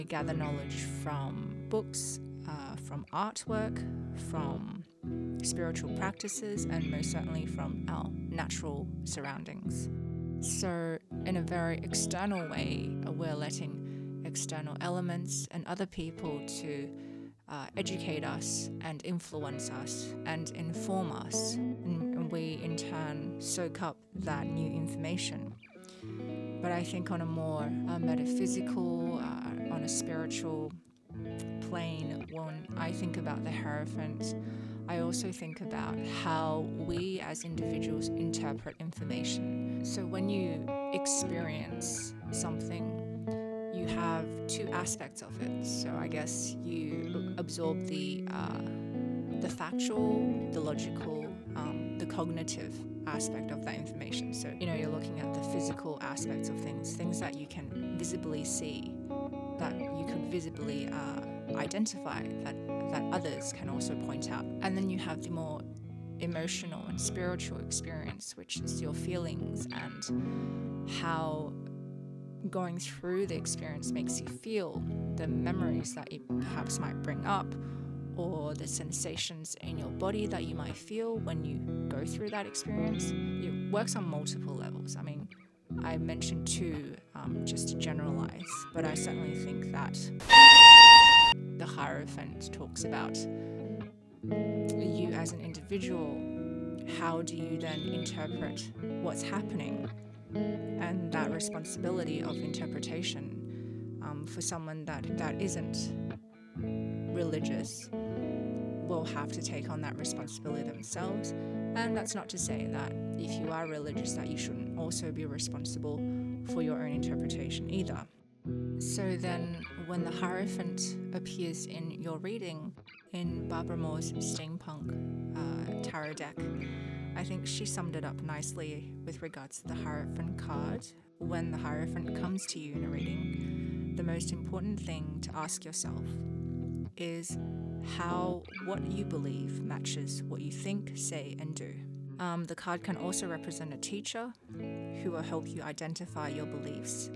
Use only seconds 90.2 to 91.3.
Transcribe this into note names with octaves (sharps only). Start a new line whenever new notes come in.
A#5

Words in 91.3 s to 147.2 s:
the Hierophant talks about you as an individual, how do you then interpret what's happening? And that responsibility of interpretation um, for someone that, that isn't religious will have to take on that responsibility themselves. And that's not to say that if you are religious that you shouldn't also be responsible for your own interpretation either. So then, when the Hierophant appears in your reading in Barbara Moore's steampunk uh, tarot deck, I think she summed it up nicely with regards to the Hierophant card. When the Hierophant comes to you in a reading, the most important thing to ask yourself is how what you believe matches what you think, say, and do. Um, the card can also represent a teacher who will help you identify your beliefs